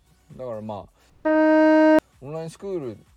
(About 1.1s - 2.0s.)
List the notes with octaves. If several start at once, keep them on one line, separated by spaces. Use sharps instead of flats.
D#4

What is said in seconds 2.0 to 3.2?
オンラインスクール